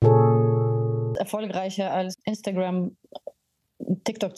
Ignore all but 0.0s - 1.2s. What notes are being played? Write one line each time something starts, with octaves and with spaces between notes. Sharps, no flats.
A#2 C#3 G#4 A4 C#5